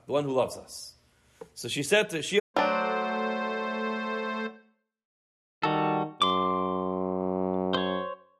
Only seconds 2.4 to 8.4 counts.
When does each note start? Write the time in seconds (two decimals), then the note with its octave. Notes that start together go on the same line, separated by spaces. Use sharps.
2.56 F#3 A3 D4 C5
5.63 D#3 G3 F#4 A4
6.22 F#2 C6 D6
7.74 C5 C#5